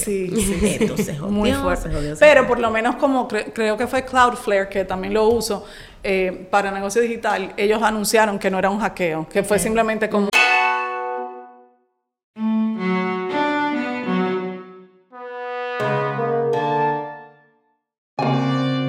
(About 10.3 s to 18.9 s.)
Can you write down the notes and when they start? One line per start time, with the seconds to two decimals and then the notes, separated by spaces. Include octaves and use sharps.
10.33 B3 F#4 A5
12.36 A3
12.78 F#3
13.29 D4
13.75 B3
14.06 F#3
15.13 B3
15.80 C#3 G#3
16.18 A#3
16.53 D3 A#3 A5
18.19 C#3 A#3 C4 F#4 C5 D5 G#5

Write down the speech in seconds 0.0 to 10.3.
Sí, sí. Esto se jodió. Muy se fuerte. jodió, se Pero por lo menos como cre- creo que fue Cloudflare, que también lo uso eh, para negocio digital, ellos anunciaron que no era un hackeo, que fue simplemente como